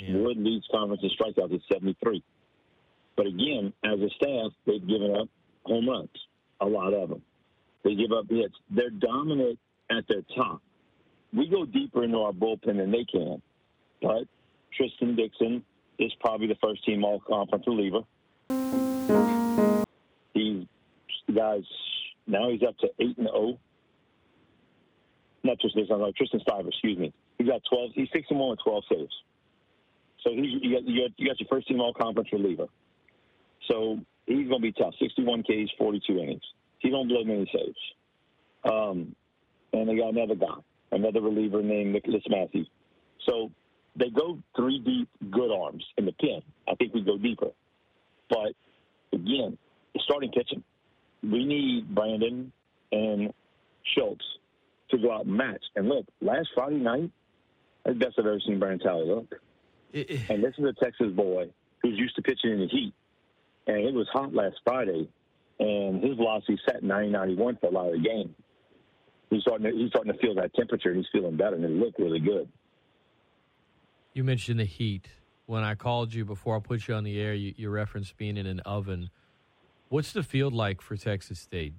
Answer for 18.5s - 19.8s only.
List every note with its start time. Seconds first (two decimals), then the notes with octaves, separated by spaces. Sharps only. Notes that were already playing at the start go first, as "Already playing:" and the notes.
Already playing: C4
18.72 C4
19.09 G#3
19.15 A#3
19.58 G#3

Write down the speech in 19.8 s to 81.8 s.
He's guys now he's up to eight and zero. Not Tristan Dixon, no, Tristan Stivors, excuse me. He's got twelve. He's six and one with twelve saves. So he's you got, you got, you got your first team all conference reliever. So he's going to be tough. Sixty-one Ks, forty-two innings. He don't blow many saves. Um, and they got another guy, another reliever named Nicholas Matthews. So they go three deep, good arms in the pen. I think we go deeper. But again, starting pitching. We need Brandon and Schultz to go out and match. And look, last Friday night, that's the best I've ever seen Brandon Talley look. and this is a Texas boy who's used to pitching in the heat. And it was hot last Friday, and his velocity sat 90, 91 for a lot of the game. He's starting to, he's starting to feel that temperature, he's feeling better, and it looked really good. You mentioned the heat. When I called you before I put you on the air, you, you referenced being in an oven. What's the field like for Texas State?